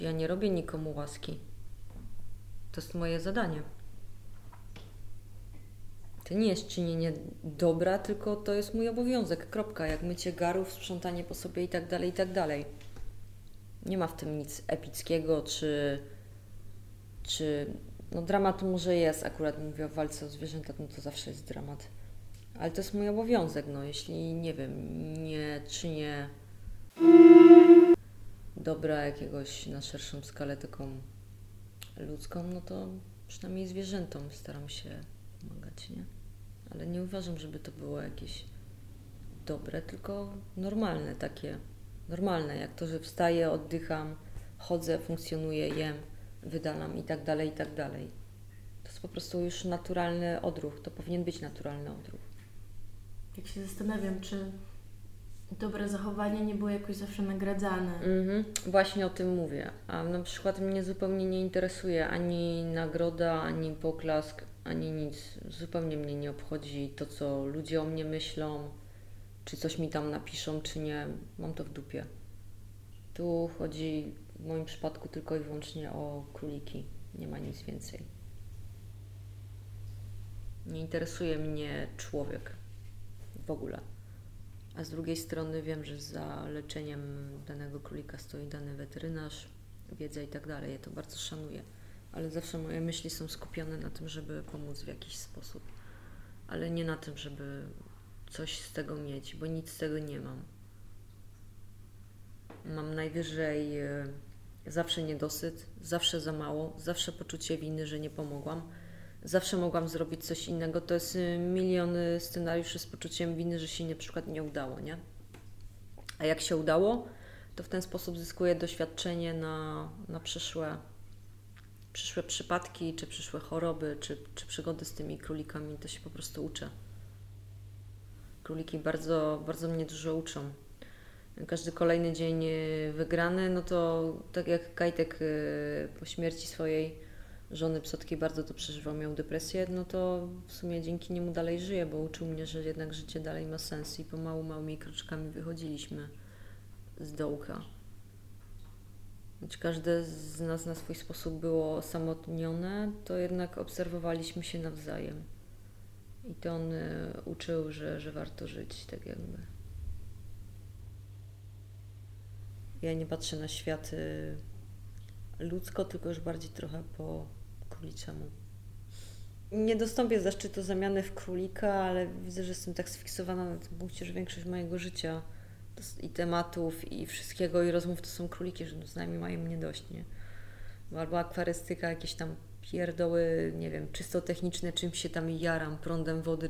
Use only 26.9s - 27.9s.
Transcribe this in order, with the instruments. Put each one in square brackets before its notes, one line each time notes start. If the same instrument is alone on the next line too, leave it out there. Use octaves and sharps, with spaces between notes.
[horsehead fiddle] E4 F4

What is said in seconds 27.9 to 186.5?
dobra jakiegoś na szerszą skalę taką ludzką, no to przynajmniej zwierzętom staram się pomagać, nie? Ale nie uważam, żeby to było jakieś dobre, tylko normalne takie, normalne, jak to, że wstaję, oddycham, chodzę, funkcjonuję, jem, wydalam i tak dalej, i tak dalej. To jest po prostu już naturalny odruch, to powinien być naturalny odruch. Jak się zastanawiam, czy dobre zachowanie nie było jakoś zawsze nagradzane. Mhm, właśnie o tym mówię. A na przykład mnie zupełnie nie interesuje ani nagroda, ani poklask, ani nic. Zupełnie mnie nie obchodzi to, co ludzie o mnie myślą, czy coś mi tam napiszą, czy nie. Mam to w dupie. Tu chodzi w moim przypadku tylko i wyłącznie o króliki. Nie ma nic więcej. Nie interesuje mnie człowiek w ogóle. A z drugiej strony wiem, że za leczeniem danego królika stoi dany weterynarz, wiedza i tak dalej. Ja to bardzo szanuję. Ale zawsze moje myśli są skupione na tym, żeby pomóc w jakiś sposób. Ale nie na tym, żeby coś z tego mieć, bo nic z tego nie mam. Mam najwyżej e, zawsze niedosyt, zawsze za mało, zawsze poczucie winy, że nie pomogłam. Zawsze mogłam zrobić coś innego. To jest y, milion y, scenariuszy z poczuciem winy, że się na przykład nie udało, nie? A jak się udało, to w ten sposób zyskuję doświadczenie na, na przyszłe, przyszłe przypadki, czy przyszłe choroby, czy, czy przygody z tymi królikami. To się po prostu uczę. Króliki bardzo, bardzo mnie dużo uczą. Każdy kolejny dzień y, wygrany, no to tak jak Kajtek po śmierci swojej żony Psotki bardzo to przeżywał, miał depresję, no to w sumie dzięki niemu dalej żyję, bo uczył mnie, że jednak życie dalej ma sens i pomału, małymi kroczkami wychodziliśmy z dołka. choć każde z nas na swój sposób było osamotnione, to jednak obserwowaliśmy się nawzajem. I to on y, uczył, że, że warto żyć tak jakby. Ja nie patrzę na świat y, ludzko, tylko już bardziej trochę po króliczemu. Nie dostąpię zaszczytu zamiany w królika, ale widzę, że jestem tak sfiksowana na tym punkcie, że większość mojego życia i tematów, i wszystkiego, i rozmów to są króliki, że z nami mają mnie dość, nie? Albo akwarystyka, jakieś tam pierdoły, nie wiem, czysto techniczne, czym się tam jaram, prądem wody,